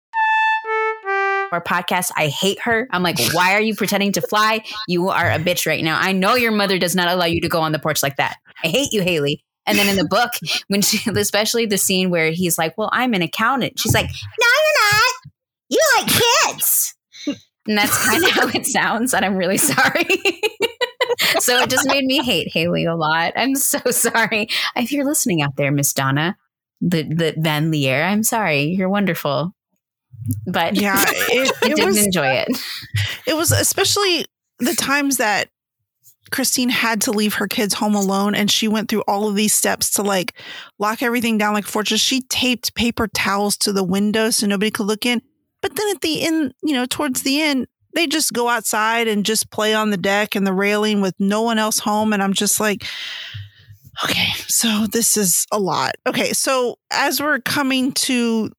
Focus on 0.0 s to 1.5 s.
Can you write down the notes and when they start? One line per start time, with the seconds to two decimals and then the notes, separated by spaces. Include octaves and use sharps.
0.15 A5
0.67 A4
1.05 G4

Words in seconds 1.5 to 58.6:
our podcast. I hate her. I'm like, why are you pretending to fly? You are a bitch right now. I know your mother does not allow you to go on the porch like that. I hate you, Haley. And then in the book, when she, especially the scene where he's like, "Well, I'm an accountant," she's like, "No, you're not. You like kids." And that's kind of how it sounds. And I'm really sorry. so it just made me hate Haley a lot. I'm so sorry. If you're listening out there, Miss Donna, the the VanLiere, I'm sorry. You're wonderful. But Yeah, it, I it didn't was enjoy it. it was especially the times that Christine had to leave her kids home alone and she went through all of these steps to like lock everything down like a fortress. She taped paper towels to the windows so nobody could look in. But then at the end, you know, towards the end, they just go outside and just play on the deck and the railing with no one else home. And I'm just like, okay, so this is a lot. Okay, so as we're coming to